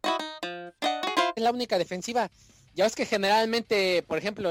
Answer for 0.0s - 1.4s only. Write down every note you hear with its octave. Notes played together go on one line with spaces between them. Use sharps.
E4 F#4 D#5
D#4
F3
D4 D#5 F#5
F#4 G#4
E4 F4 C5 F5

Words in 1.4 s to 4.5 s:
es la única defensiva. Ya ves que generalmente, por ejemplo,